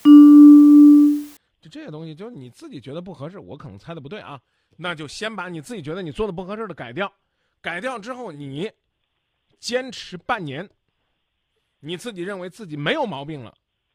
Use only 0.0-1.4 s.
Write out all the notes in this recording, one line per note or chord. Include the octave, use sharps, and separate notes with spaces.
D4